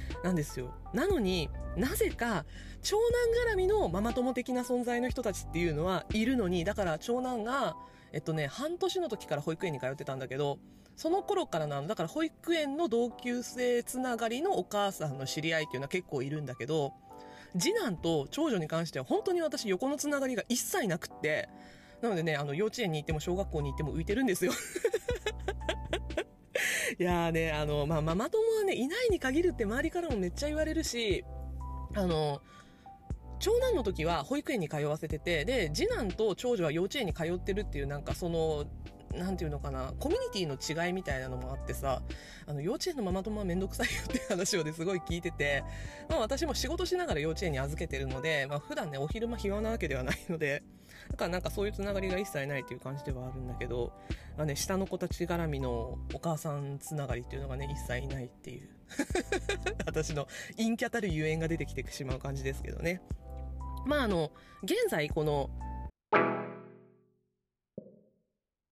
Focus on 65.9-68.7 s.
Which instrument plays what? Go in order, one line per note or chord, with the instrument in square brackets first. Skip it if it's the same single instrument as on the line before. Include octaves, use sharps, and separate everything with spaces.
[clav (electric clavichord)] B2 E3 G3 G#3 G#4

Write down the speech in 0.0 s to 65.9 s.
なんですよ。なのになぜか、長男絡みのママ友的な存在の人たちっていうのはいるのに、だから長男が、えっとね、半年の時から保育園に通ってたんだけど、その頃からなの、だから保育園の同級生つながりのお母さんの知り合いっていうのは結構いるんだけど、次男と長女に関しては本当に私横のつながりが一切なくって、なのでね、あの、幼稚園に行っても小学校に行っても浮いてるんですよ。いやーね、あの、まあ、ママ友はね、いないに限るって周りからもめっちゃ言われるし、あの、長男の時は保育園に通わせてて、で、次男と長女は幼稚園に通ってるっていうなんかその、なんていうのかな、コミュニティの違いみたいなのもあってさ、あの、幼稚園のママ友はめんどくさいよっていう話をね、すごい聞いてて、まあ私も仕事しながら幼稚園に預けてるので、まあ普段ね、お昼間暇なわけではないので、だからなんかそういうつながりが一切ないっていう感じではあるんだけど、まあね、下の子たち絡みのお母さんつながりっていうのがね、一切ないっていう。私の陰キャたるゆえんが出てきてしまう感じですけどね。まああの、現在この、